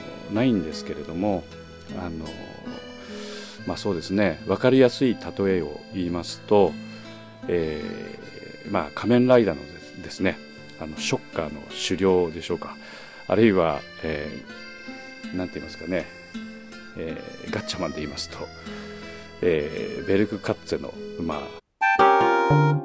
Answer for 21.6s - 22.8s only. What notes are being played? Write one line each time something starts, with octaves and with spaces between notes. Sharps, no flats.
G5 A5
C4 C#4 G4 A#4
F4
D3